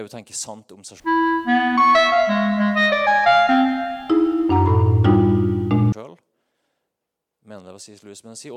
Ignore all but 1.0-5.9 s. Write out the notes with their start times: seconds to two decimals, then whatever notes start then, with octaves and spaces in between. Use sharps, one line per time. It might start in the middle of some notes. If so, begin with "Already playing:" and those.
1.06 E4
1.47 B3
1.77 C#6
1.95 E5
2.12 F5
2.28 G#3
2.59 G#3
2.76 D#5
2.92 D5
3.07 G#5
3.26 F5
3.49 C4
4.10 D#4 E4 G#4
4.49 F#2 D4 F#5 A#5
4.66 A2 B5
5.04 G3 D4 D#4 F4 F#4
5.71 A#2 G#3 D4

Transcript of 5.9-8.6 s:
sjøl. Men han sier